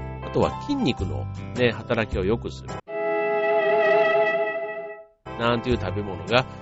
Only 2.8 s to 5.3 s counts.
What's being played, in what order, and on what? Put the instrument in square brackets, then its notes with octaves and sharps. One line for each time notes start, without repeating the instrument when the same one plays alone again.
[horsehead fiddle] G#4 E5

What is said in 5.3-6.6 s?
なんていう食べ物が